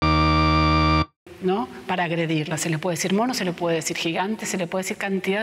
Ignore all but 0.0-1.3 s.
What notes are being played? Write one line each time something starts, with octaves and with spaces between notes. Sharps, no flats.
D#2 D6